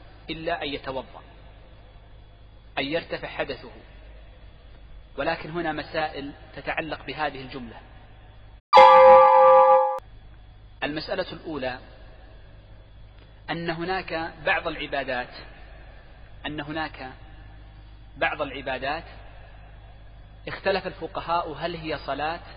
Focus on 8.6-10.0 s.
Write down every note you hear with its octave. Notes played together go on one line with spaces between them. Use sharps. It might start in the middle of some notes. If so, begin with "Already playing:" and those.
C5 G#5 A5 B5 D6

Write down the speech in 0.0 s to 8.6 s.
إلا أن يتوضأ أن يرتفع حدثه. ولكن هنا مسائل تتعلق بهذه الجملة.